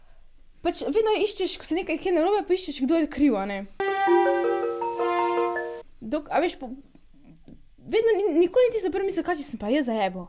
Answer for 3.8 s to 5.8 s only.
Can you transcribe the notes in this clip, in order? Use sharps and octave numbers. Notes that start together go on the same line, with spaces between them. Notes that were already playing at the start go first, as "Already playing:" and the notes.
Already playing: G4
G#4
F4
C#5
A#4
A#4
A#5
F4 A#4
A#5
A#4
D#5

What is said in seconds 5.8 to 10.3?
Dok, a veš, po, vedno, ni- nikoli ti se prvi misli, kaj sem pa jaz zajebo.